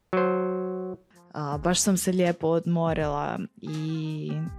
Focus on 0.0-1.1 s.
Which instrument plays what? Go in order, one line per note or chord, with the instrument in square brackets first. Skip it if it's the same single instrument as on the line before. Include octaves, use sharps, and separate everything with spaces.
[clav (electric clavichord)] F#3 C5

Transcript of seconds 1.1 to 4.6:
Baš sam se lijepo odmorila i